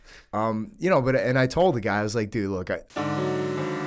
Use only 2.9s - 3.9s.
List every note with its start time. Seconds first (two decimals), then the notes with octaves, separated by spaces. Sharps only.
2.96 G#2 D3 D4
3.17 F#3
3.37 F#3
3.58 G#1